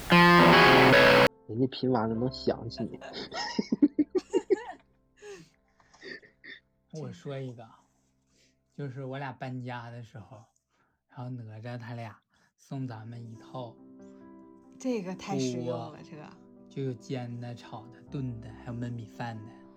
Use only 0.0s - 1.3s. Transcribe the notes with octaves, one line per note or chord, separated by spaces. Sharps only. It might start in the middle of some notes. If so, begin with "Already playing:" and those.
F3
E2
F#4 G#4
C3
A3 B4 C#5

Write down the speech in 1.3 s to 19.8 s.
人家拼完了能想起你。我说一个，就是我俩搬家的时候，然后哪吒他俩送咱们一套，这个太实用了，这个。就有煎的、炒的、炖的，还有焖米饭的。